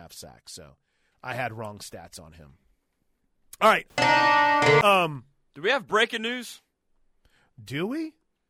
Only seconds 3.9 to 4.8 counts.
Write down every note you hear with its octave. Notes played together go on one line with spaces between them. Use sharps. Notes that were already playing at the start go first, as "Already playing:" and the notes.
D4 D#4
D3 A#3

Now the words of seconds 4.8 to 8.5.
Um, Do we have breaking news? Do we?